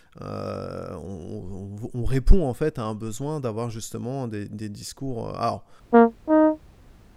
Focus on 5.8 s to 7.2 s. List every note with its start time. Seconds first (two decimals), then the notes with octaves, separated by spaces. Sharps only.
5.93 A#3
6.29 D#4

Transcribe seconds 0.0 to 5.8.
euh, on, on- on répond en fait à un besoin d'avoir justement des, des discours. euh, alors,